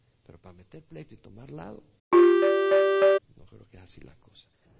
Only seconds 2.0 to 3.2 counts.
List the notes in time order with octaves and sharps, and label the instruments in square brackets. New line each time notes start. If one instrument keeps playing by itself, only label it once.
[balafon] F4 [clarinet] G4
[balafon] D5
D5
D5